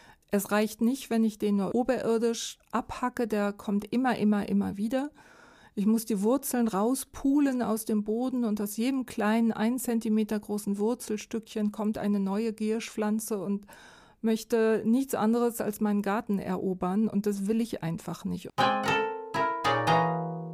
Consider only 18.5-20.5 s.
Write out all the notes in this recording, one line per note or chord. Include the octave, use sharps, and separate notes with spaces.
G#3 C4 D5 G5 G#5
A4 A#4 F#5
E4 A#4
A#2 D#4 G#4 C#5 D5 A#5
E3 A#3 F#4 D#5 F5 A#5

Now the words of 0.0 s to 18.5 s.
Es reicht nicht, wenn ich den nur oberirdisch abhacke, der kommt immer, immer, immer wieder. Ich muss die Wurzeln rauspulen aus dem Boden und aus jedem kleinen ein Zentimeter großen Wurzelstückchen kommt eine neue Gierschpflanze und möchte nichts anderes als meinen Garten erobern und das will ich einfach nicht.